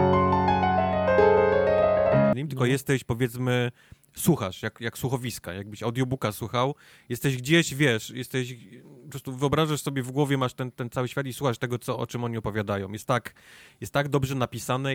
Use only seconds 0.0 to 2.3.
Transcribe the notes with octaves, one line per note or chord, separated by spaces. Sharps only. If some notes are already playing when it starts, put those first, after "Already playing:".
Already playing: F#2 C#3 F#3 F#5 A5
C6
A5
G#5
F#5
E5
D#5
C5
G#4
A4
C5
C#5
D#5
D#5
E5
C#5
E5
C#3 G#3 D#5